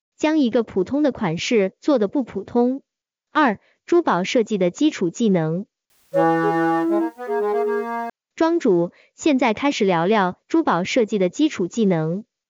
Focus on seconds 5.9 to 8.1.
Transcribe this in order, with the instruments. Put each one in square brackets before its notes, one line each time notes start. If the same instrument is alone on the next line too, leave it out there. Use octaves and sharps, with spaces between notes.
[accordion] E3 [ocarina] C#5
[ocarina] G#4
E4
[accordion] G#3
A#3
B3
[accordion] A#3 [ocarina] G#4
[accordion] G#3
A#3
A#3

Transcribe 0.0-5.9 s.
将一个普通的款式做的不普通。二珠宝设计的基础技能，